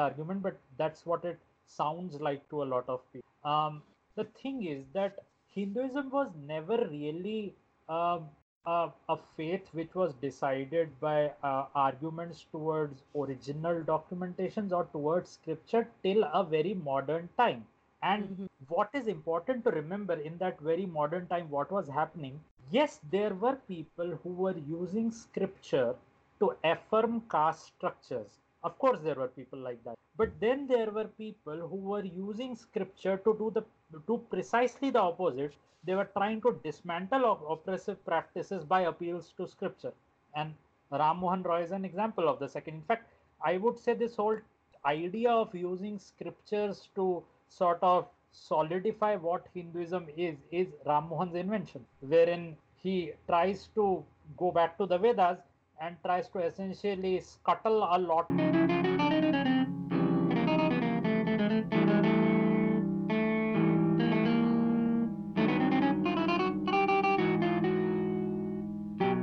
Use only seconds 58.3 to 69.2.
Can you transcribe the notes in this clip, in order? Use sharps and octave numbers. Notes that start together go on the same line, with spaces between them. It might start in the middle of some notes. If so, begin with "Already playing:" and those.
Already playing: F#2 C#3 F3
D#4
E4
F4
F#4
D4
D#4
D#4
C#4
C4
F2 C#3 E3 G3
B3
A#3
D#4
D#4
B3
A#3
A3
A3
G#3
A3
G2 E3 G3 A3
G#3
A3
A3
G#2 E3 G3
A#3
A3
A#3
G2 D#3 F#3 A3
B3
C4
C4
C#4
F4
E4
F4
F#4
F#4
G4
G4
G4
G#2 E3 F#4
F4
F#4
B2 F#3 G4